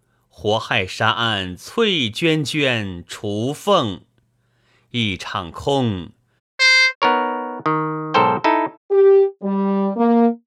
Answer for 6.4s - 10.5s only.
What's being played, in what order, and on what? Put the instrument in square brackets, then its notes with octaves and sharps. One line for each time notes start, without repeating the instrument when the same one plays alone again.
[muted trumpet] C5
[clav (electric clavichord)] B3 D#4 A#4 C#5
D#3
B1 G#2 A4 A#4 C5 G5
D#4 E4 A4
[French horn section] G4
G3
A#3